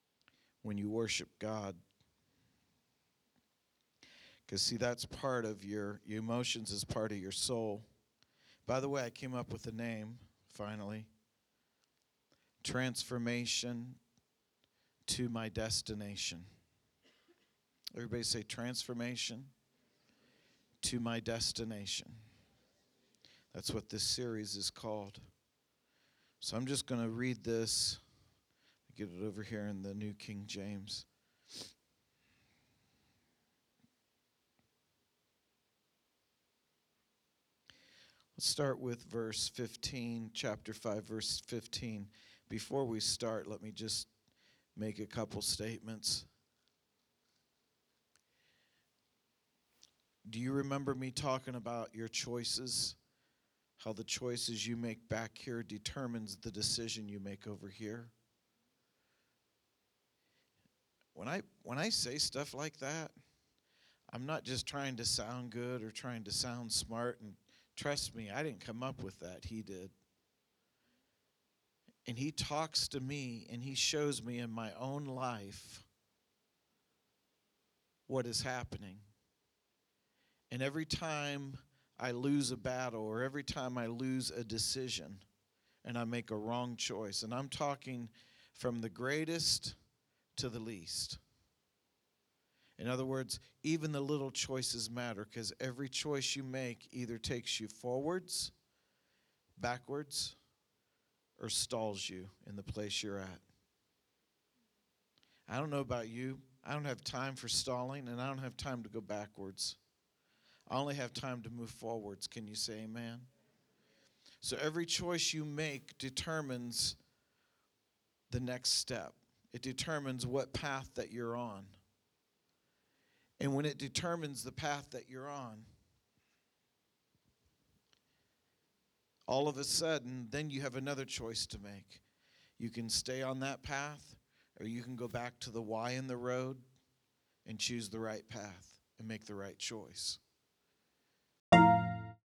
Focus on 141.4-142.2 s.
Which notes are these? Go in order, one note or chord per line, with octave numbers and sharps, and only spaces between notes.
F2 A2 F5 A#5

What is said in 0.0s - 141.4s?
when you worship God. Because, see, that's part of your, your emotions, is part of your soul. By the way, I came up with a name, finally Transformation to My Destination. Everybody say, Transformation to My Destination. That's what this series is called. So I'm just going to read this. Get it over here in the New King James. Let's start with verse 15, chapter 5, verse 15. Before we start, let me just make a couple statements. Do you remember me talking about your choices? How the choices you make back here determines the decision you make over here? When I when I say stuff like that, I'm not just trying to sound good or trying to sound smart and Trust me, I didn't come up with that. He did. And he talks to me and he shows me in my own life what is happening. And every time I lose a battle or every time I lose a decision and I make a wrong choice, and I'm talking from the greatest to the least in other words, even the little choices matter because every choice you make either takes you forwards, backwards, or stalls you in the place you're at. I don't know about you. I don't have time for stalling and I don't have time to go backwards. I only have time to move forwards. Can you say amen? So every choice you make determines the next step, it determines what path that you're on. And when it determines the path that you're on, all of a sudden, then you have another choice to make. You can stay on that path, or you can go back to the Y in the road and choose the right path and make the right choice.